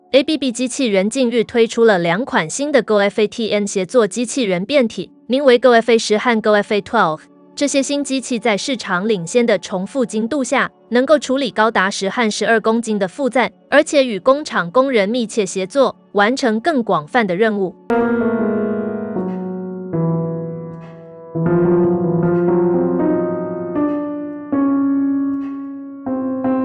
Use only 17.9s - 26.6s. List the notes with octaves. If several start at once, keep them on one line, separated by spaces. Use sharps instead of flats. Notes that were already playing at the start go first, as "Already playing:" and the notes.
Already playing: A#3 B3
A#3
A3
G#3
F#3
E3
E3
F3
F#3
F3
E3
F3
F#3
C4
D#4
D4
C#4
C4
C4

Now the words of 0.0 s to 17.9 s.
ABB 机器人近日推出了两款新的 GoFATN 协作机器人变体，名为 GoFA10 和 GoFA12。这些新机器在市场领先的重复精度下，能够处理高达十和十二公斤的负载，而且与工厂工人密切协作，完成更广泛的任务。